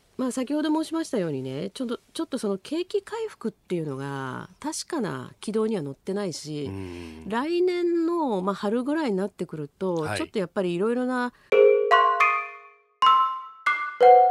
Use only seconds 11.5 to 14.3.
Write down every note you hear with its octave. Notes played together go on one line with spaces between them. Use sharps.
G#4 A#4 C5 D7
F5 C6 C#6 F#6
C#6 D#6 A6 C7 D7 D#7
C6 E6
D6 F#6 C7
B4 C5 F#5